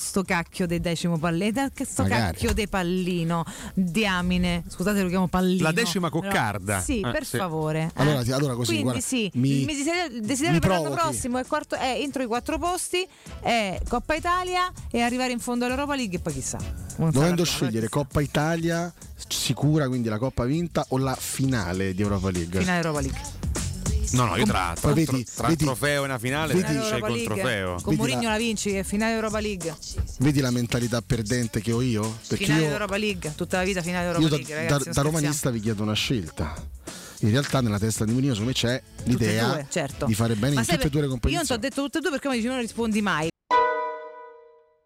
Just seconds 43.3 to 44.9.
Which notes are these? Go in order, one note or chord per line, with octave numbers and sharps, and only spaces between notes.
A#4 B4 D#5 B5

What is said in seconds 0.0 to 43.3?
sto cacchio del decimo pallino, sto Magari. cacchio de pallino, diamine, scusate lo chiamo pallino. La decima però- coccarda. Sì, Eh, per sì. favore. eh. Allora, ti- allora così, Quindi guarda, sì, mi- il desiderio, per l'anno prossimo è, quarto- è entro i quattro posti, è Coppa Italia e arrivare in fondo all'Europa League e poi chissà. Dovendo scegliere Coppa Italia sicura, quindi la Coppa vinta o la finale di Europa League? Finale Europa League. No, no, io tra, tra, vedi- tra vedi- trofeo e una finale vedi- il League. trofeo. Con Mourinho la- vinci, è finale Europa League. Vedi la mentalità perdente che ho io? Perché finale io, Europa League, tutta la vita finale Europa io da, League, da- ragazzi. da scherziamo. romanista vi chiedo una scelta. In realtà nella testa di Mourinho secondo me c'è l'idea due, certo. di fare bene Ma in tutte e due le per- Io non ti ho competizioni. detto tutte e due perché mi dici non rispondi mai.